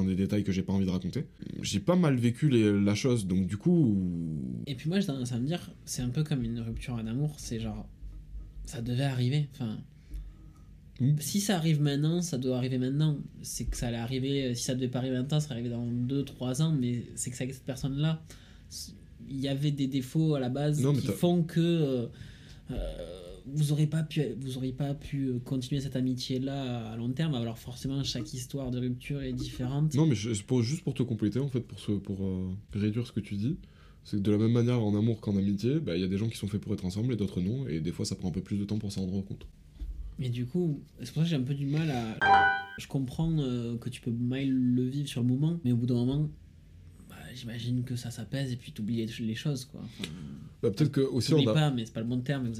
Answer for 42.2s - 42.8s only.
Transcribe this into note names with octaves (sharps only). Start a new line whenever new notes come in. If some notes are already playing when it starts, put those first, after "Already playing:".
G5 B5 F#6 G6